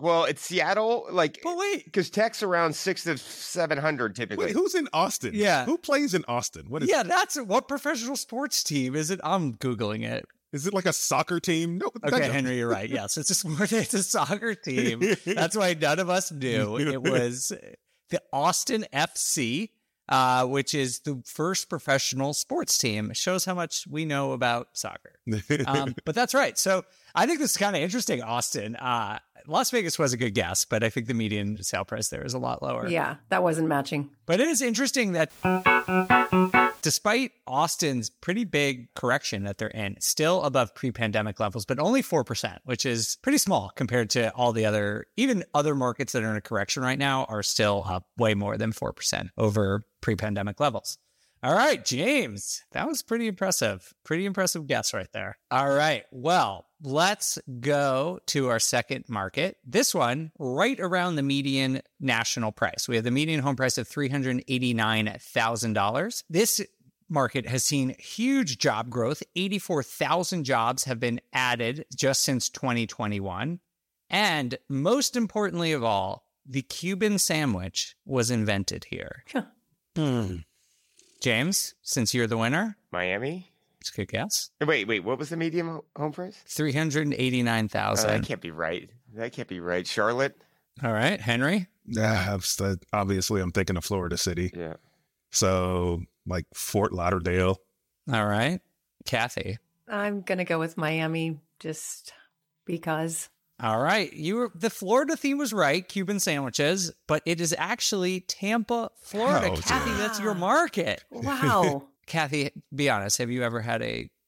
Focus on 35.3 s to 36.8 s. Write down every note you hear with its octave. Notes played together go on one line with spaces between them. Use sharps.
F#3
B3 F#4 A4 C#5
F#3
B3 F#4 A4 C#5
F#3
B3 F#4 A4 C#5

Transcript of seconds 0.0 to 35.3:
well, it's Seattle, like but wait. because tech's around six to seven hundred typically. Wait, who's in Austin? Yeah. Who plays in Austin? What is Yeah, that's what professional sports team is it? I'm googling it. Is it like a soccer team? No. Okay, Henry, you're right. Yes, it's a sport. It's a soccer team. That's why none of us knew it was the Austin FC, uh, which is the first professional sports team. It shows how much we know about soccer. Um, but that's right. So I think this is kind of interesting. Austin, uh, Las Vegas was a good guess, but I think the median sale price there is a lot lower. Yeah, that wasn't matching. But it is interesting that